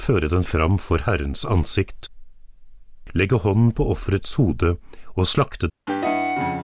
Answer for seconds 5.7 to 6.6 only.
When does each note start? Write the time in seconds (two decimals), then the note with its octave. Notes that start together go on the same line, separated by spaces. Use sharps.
5.87 G2 G4
6.02 G2 E4 D#5 F#5
6.36 F2 C#3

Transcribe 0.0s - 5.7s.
føre den fram for Herrens ansikt, legge hånden på offerets hode og slakte